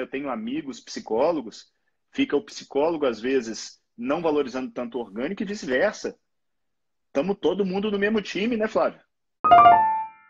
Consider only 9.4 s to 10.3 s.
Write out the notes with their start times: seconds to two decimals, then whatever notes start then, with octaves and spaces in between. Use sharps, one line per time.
9.44 D#6
9.51 F5
9.58 D6
9.65 F5
9.72 A5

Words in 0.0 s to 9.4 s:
Eu tenho amigos psicólogos, fica o psicólogo, às vezes, não valorizando tanto o orgânico e vice-versa. Estamos todo mundo no mesmo time, né, Flávio?